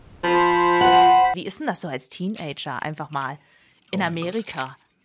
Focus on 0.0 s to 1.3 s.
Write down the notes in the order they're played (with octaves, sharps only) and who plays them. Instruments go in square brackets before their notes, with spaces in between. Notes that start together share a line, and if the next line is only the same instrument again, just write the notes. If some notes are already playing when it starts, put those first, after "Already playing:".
[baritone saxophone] F3 [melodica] C5 B5
[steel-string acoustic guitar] F#5